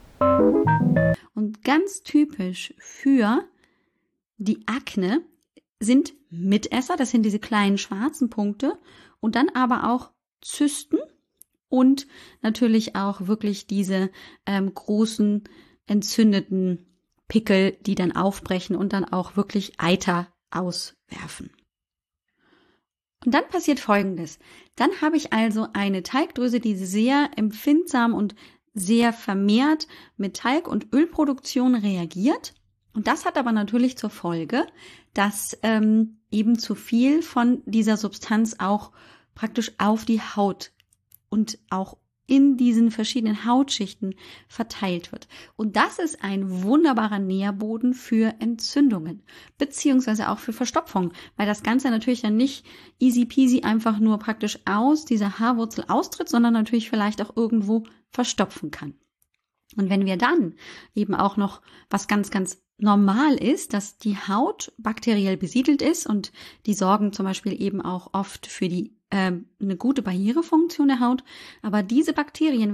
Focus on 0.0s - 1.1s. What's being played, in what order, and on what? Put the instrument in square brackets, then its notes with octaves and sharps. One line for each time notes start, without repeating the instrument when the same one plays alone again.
[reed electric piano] F#2 C4 D5 C6 E6
A3 D#4 G4 B4
C#4 E4 G#4
A2 D#3 A#5 G6
D#3 F3 G3 B3
C#2 A2 E3 C#5 D#5 A6